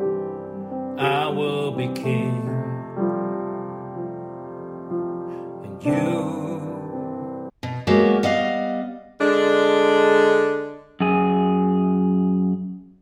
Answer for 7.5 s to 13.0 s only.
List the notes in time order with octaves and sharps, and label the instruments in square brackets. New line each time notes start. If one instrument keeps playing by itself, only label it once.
[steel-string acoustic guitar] B2
F#3 G#3 A#3 B3 F#4 G4
G3 B3 D#5 F5
[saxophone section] D3 G#3 D4
[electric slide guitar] F#2 G#4